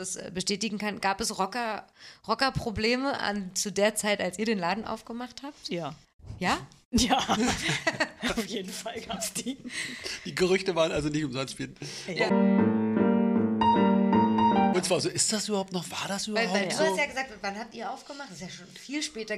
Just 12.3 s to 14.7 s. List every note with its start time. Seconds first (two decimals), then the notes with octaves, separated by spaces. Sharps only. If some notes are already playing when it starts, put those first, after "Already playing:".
Already playing: G3 A#3 A#5
12.58 A2
12.96 G3 A#3
13.36 A2
13.61 A#5
13.74 G3 A#3
14.13 A2 A#5
14.38 A#5
14.51 G3 A#3 G5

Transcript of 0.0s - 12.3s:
das äh, bestätigen kann, gab es Rocker, Rocker-Probleme an, zu der Zeit, als ihr den Laden aufgemacht habt? Ja. Ja? Ja, auf jeden Fall gab es die. Die Gerüchte waren also nicht umsonst. Bei ja.